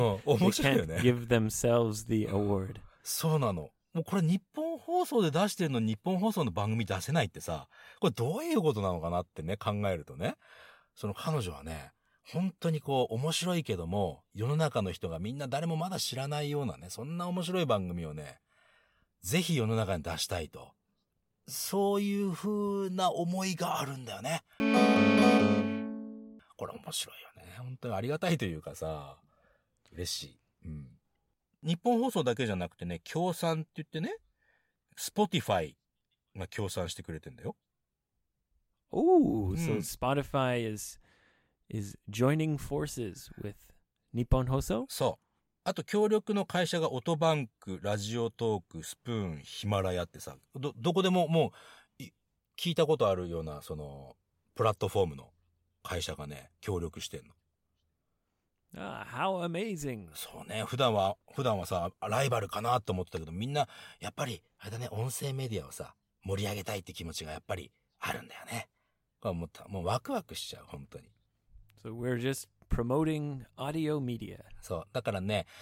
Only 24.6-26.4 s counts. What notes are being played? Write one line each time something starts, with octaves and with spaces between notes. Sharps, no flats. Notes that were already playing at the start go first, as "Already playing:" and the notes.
Already playing: A3 C#4
G#3 B3
G#2
G#3 B3
G#2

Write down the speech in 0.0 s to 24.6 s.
うん、面白いよね。give themselves the award. そうなの。もうこれ日本放送で出してるのに日本放送の番組出せないってさ、これどういうことなのかなってね、考えるとね、その彼女はね、本当にこう面白いけども、世の中の人がみんな誰もまだ知らないようなね、そんな面白い番組をね、ぜひ世の中に出したいと。そういう風な思いがあるんだよね。